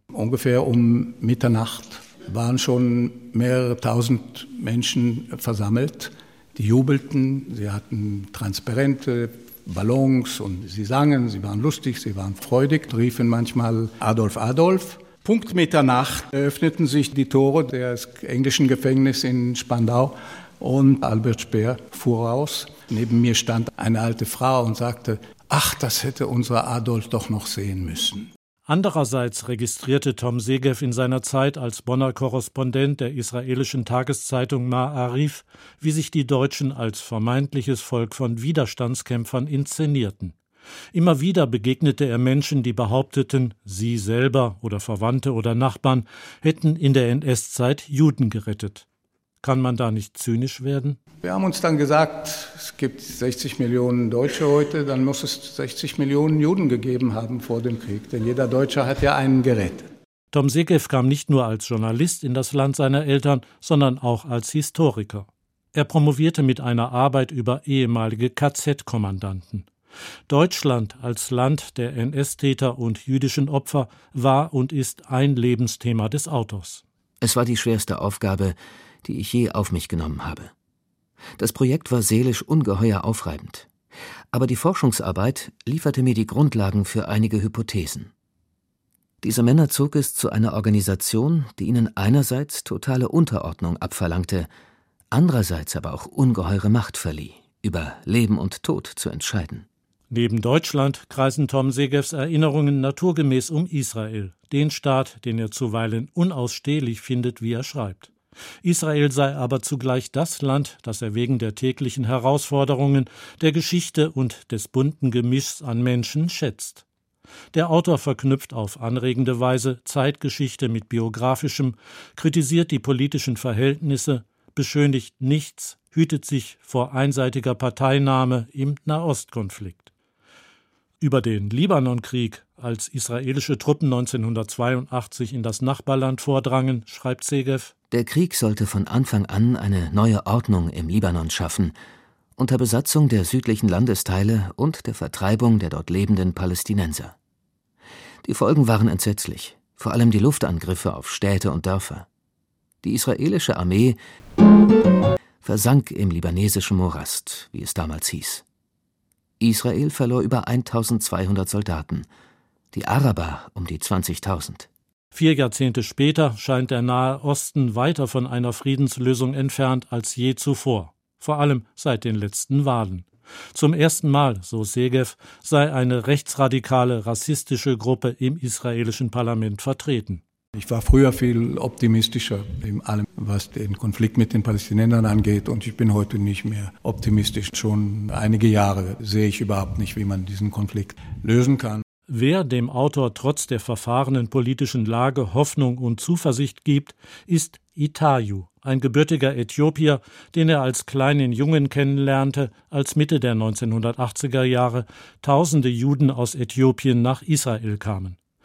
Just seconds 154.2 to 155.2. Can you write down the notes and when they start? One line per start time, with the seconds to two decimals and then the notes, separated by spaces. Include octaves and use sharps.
154.38 F3 G#3 A3 C#4 F4 G4
154.69 A#3 G4 A4
154.84 F#3 D#4 C5 D#5
155.02 D#2 B2 E3 C#5 F5